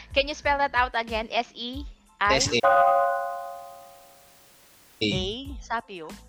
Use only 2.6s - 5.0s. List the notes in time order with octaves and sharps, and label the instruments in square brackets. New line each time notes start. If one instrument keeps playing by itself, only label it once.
[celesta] C#5 F5 G5 C6 D#6 F#6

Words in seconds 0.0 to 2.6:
Can you spell that out again? S-E? I? S-A.